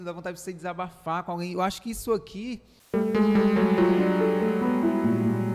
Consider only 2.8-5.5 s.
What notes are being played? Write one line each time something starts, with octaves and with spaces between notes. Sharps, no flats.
G3 A3
G#3 A3
G3 A4
F#3 A3
F#3 F4
D4
A4
A3
B3
E4
A#2
A#2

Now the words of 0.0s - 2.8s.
Dá vontade de você desabafar com alguém. Eu acho que isso aqui...